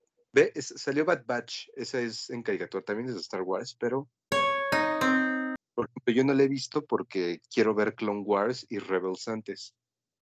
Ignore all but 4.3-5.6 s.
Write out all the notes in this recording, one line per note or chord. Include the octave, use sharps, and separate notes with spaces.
C#5
D#4
C4